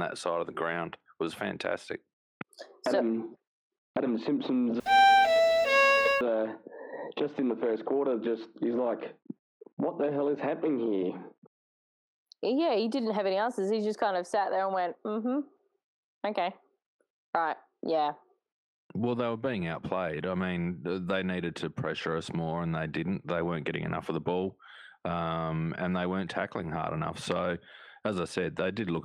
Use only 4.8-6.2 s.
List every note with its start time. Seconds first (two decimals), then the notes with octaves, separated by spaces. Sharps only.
4.89 G5
5.28 E5
5.68 C#5